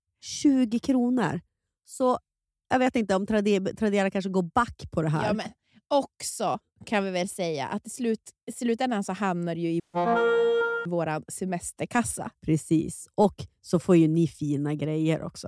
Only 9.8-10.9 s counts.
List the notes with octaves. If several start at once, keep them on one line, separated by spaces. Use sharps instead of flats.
F3
A#3
A#4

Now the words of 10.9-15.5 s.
vår semesterkassa. Precis. Och så får ju ni fina grejer också.